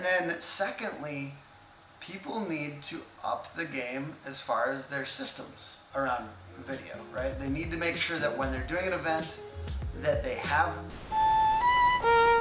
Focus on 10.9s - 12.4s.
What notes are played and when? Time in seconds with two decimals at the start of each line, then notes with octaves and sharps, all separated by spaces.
11.13 A5
11.63 B5
12.03 A#4